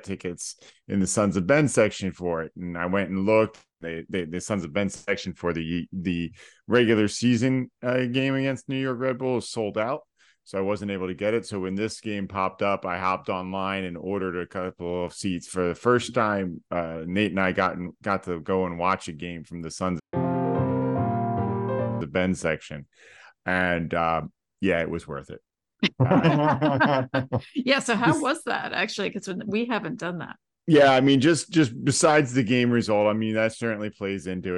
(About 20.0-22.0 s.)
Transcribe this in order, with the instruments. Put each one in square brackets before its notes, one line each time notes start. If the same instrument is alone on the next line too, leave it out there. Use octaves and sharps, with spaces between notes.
[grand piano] C3 F3 G4
F4
G4
A#4
G3 C5
C3
A#4
A#4
A#2 G3 F4
A#2 G3 G4
G4
C5
A#2 G3 D5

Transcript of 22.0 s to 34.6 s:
of Ben section, and um, yeah, it was worth it. yeah. So how was that actually? Because we haven't done that. Yeah, I mean, just just besides the game result, I mean that certainly plays into